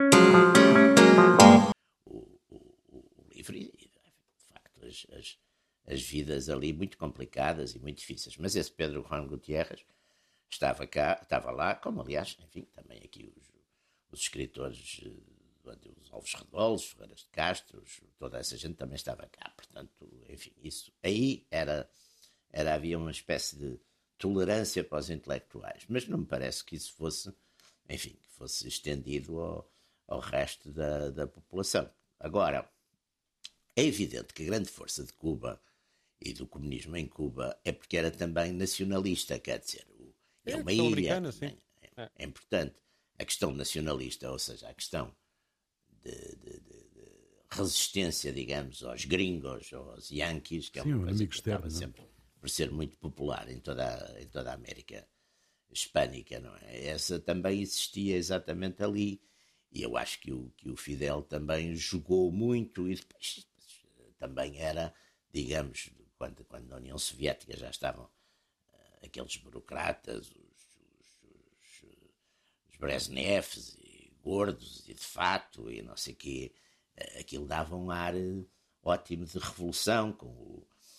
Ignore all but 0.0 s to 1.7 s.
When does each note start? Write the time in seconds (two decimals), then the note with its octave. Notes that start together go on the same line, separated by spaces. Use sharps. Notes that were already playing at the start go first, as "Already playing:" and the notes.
Already playing: C#4
0.12 F3 F#3 G#3
0.34 F3
0.55 G3 A3 C#4
0.75 C#4
0.97 F#3 G#3 A#3
1.18 F3
1.39 G2 G#3 A#3